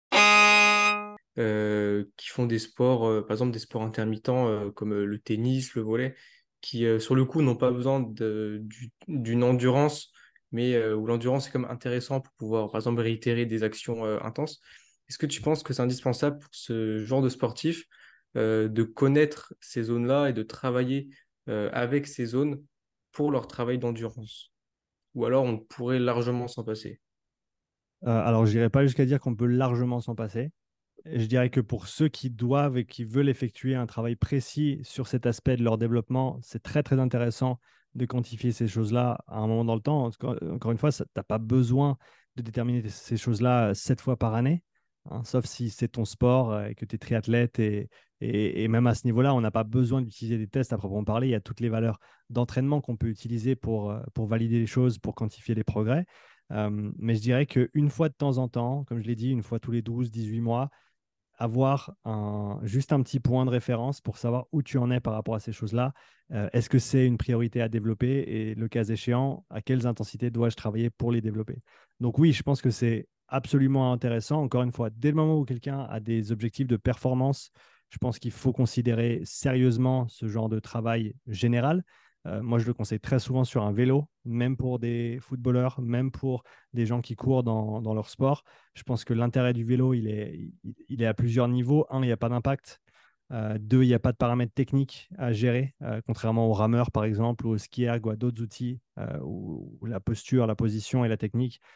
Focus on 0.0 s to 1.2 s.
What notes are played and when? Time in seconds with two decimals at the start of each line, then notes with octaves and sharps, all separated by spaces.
0.12 G#3 D#6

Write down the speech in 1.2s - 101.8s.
euh, qui font des sports, euh, par exemple des sports intermittents euh, comme le tennis, le volley, qui sur le coup n'ont pas besoin d'une endurance, mais où l'endurance est comme intéressant pour pouvoir, par exemple, réitérer des actions intenses. Est-ce que tu penses que c'est indispensable pour ce genre de sportif de connaître ces zones-là et de travailler avec ces zones pour leur travail d'endurance? Ou alors on pourrait largement s'en passer? Alors, je dirais pas jusqu'à dire qu'on peut largement s'en passer. Je dirais que pour ceux qui doivent et qui veulent effectuer un travail précis sur cet aspect de leur développement, c'est très très intéressant de quantifier ces choses-là à un moment dans le temps. Encore une fois, tu n'as pas besoin de déterminer ces choses-là sept fois par année, hein, sauf si c'est ton sport euh, et que tu es triathlète. Et, et, et même à ce niveau-là, on n'a pas besoin d'utiliser des tests à proprement parler. Il y a toutes les valeurs d'entraînement qu'on peut utiliser pour, euh, pour valider les choses, pour quantifier les progrès. Euh, mais je dirais qu'une fois de temps en temps, comme je l'ai dit, une fois tous les 12, 18 mois, avoir un, juste un petit point de référence pour savoir où tu en es par rapport à ces choses-là. Euh, est-ce que c'est une priorité à développer et le cas échéant, à quelles intensités dois-je travailler pour les développer? Donc oui, je pense que c'est absolument intéressant. Encore une fois, dès le moment où quelqu'un a des objectifs de performance, je pense qu'il faut considérer sérieusement ce genre de travail général. Euh, moi, je le conseille très souvent sur un vélo, même pour des footballeurs, même pour des gens qui courent dans, leur sport. Je pense que l'intérêt du vélo, il est, à plusieurs niveaux. Un, il n'y a pas d'impact. Euh, deux, il n'y a pas de paramètres techniques à gérer, euh, contrairement aux rameurs, par exemple, ou au skierg ou à d'autres outils où, où la posture, la position et la technique